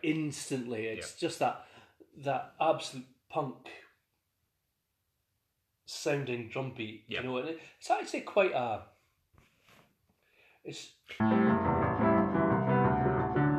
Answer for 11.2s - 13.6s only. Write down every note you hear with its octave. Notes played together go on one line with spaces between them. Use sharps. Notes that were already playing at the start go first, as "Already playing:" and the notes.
Already playing: A2
G3 C4
F#1
E2 C3
A1
A2 G3 C4 E4
G1
F#2 E3 G3
C2
C3 G3 B3
D2
C3 F#3
A1
D3 F#3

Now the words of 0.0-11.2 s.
instantly. It's just that that absolute punk sounding drum beat. Yeah. You know, and it- it's actually quite a. It's